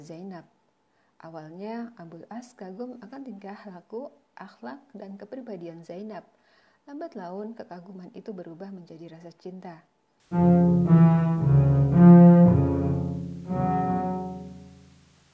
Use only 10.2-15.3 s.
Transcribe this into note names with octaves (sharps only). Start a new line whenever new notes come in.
F2 C#3 F3
E3
D2 C#3
F3
F2 C#3
E2 C#3 F#3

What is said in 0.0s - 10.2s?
Zainab. Awalnya Abul As kagum akan tingkah laku, akhlak, dan kepribadian Zainab. Lambat laun kekaguman itu berubah menjadi rasa cinta.